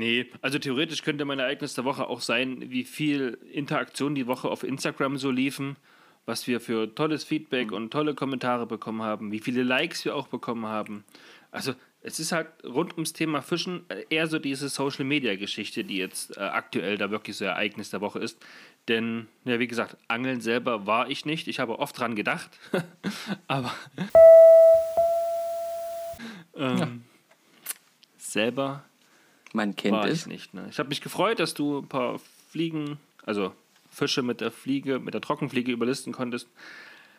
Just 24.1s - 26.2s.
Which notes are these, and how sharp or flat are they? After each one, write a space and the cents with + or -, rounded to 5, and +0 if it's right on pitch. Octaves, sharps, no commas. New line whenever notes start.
E5 -10
E5 +35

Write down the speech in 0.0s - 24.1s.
Nee, also theoretisch könnte mein Ereignis der Woche auch sein, wie viel Interaktion die Woche auf Instagram so liefen, was wir für tolles Feedback und tolle Kommentare bekommen haben, wie viele Likes wir auch bekommen haben. Also es ist halt rund ums Thema Fischen äh, eher so diese Social-Media-Geschichte, die jetzt äh, aktuell da wirklich so Ereignis der Woche ist. Denn, ja, wie gesagt, Angeln selber war ich nicht. Ich habe oft dran gedacht, aber